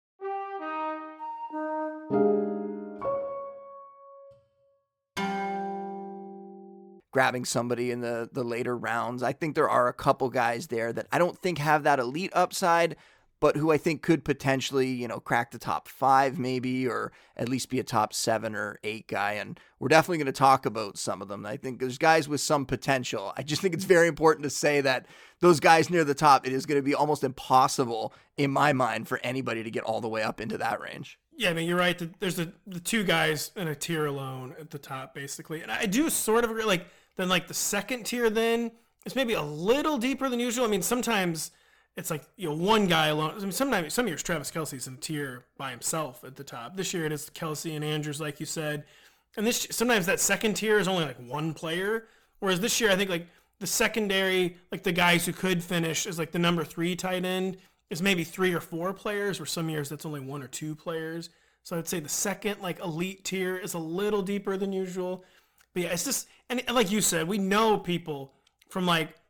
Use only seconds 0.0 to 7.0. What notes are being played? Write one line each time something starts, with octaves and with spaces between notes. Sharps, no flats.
G4
D#4
A#5
D#4
G#3 D4 D#4 G4 G#4 F5
C#5 C#6
F3 G3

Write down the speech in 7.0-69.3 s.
grabbing somebody in the the later rounds. I think there are a couple guys there that I don't think have that elite upside, but who I think could potentially, you know, crack the top five maybe, or at least be a top seven or eight guy. And we're definitely going to talk about some of them. I think there's guys with some potential. I just think it's very important to say that those guys near the top, it is going to be almost impossible in my mind for anybody to get all the way up into that range. Yeah, I mean, you're right. There's the, the two guys in a tier alone at the top, basically. And I do sort of agree. Like, then, like, the second tier, then, is maybe a little deeper than usual. I mean, sometimes it's like you know one guy alone. I mean, sometimes some years Travis Kelce's in a tier by himself at the top. This year it is Kelce and Andrews, like you said, and this sometimes that second tier is only like one player. Whereas this year I think like the secondary, like the guys who could finish is like the number three tight end is maybe three or four players. Or some years that's only one or two players. So I'd say the second like elite tier is a little deeper than usual. But yeah, it's just and like you said, we know people from like